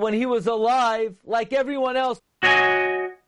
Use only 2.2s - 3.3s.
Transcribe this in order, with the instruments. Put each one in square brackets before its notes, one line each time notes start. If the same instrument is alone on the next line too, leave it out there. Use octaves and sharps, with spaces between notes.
[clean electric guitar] F#4 C#5 D#5 F5 G#5